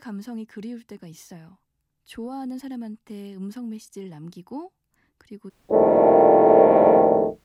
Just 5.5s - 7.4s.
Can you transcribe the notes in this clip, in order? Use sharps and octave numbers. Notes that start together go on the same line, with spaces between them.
A#1 F2 A2 D#3 G3 A3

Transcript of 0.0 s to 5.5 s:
감성이 그리울 때가 있어요. 좋아하는 사람한테 음성 메시지를 남기고 그리고